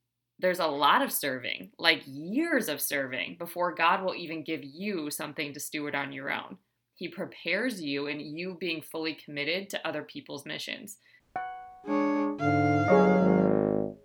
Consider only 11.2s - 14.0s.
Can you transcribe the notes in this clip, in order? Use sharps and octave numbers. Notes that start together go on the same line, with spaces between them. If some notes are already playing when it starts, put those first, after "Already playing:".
F#5
G#3 D4 C#5
G#2 D3 F5
G1 F#3 G#4 C#5 D#5
G#1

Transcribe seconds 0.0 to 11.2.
there's a lot of serving, like years of serving, before God will even give you something to steward on your own. He prepares you and you being fully committed to other people's missions.